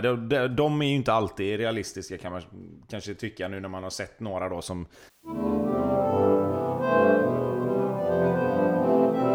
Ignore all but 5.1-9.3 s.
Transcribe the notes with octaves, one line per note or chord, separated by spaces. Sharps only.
E2 D3 A3 E4
F4
E2 C3 G3 C4 G4
G2 E3 B3 A4
C3 E3 B3
G2 E3 A3 C5
E2 B2 B3
C3 E3 G3 C5
B4
F2 C3 F3 B3 D5
C5
B4
G2 F3 B3 C5
C3 E3 A3 C4
B2 G3 C4 E5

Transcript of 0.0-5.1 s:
De, de, är ju inte alltid realistiska kan man kanske tycka nu när man har sett några då som,